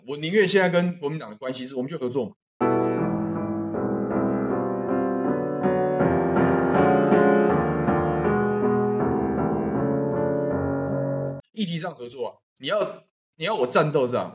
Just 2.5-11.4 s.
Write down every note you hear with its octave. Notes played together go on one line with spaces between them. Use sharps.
B2 G3 B3 E4 A4
A1 G#2 E3
A1 G#2 E3
C2 B2 G#3 C4 E4
C2 B2 G#3 C4 E4
B2 G3 C4 F4
B2 G3 C4 F4
D3 F#3 B3
D3 F#3 B3
F#1 E2 C3 F3
F#1 E2 C3 F3
D3 F3 G#3 C#4 F#4
D3 F3 G#3 C#4 F#4
D#2 D3 F3
D#2 D3 F3
B2 G#3 B3
B2 G#3 B3
E1 D2 C3 E3
E1 D2 C3 E3
C#3 F3 A3 D4
C#3 F3 A3 D4
F#1 F#2 C#3
F#1 F#2 C#3